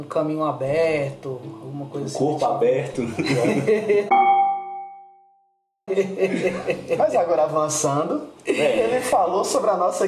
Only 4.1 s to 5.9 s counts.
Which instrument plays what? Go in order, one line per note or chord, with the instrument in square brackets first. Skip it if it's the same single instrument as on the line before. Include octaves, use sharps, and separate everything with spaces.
[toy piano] F#4 G5 D6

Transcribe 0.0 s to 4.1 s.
um caminho aberto, alguma coisa O assim. corpo aberto.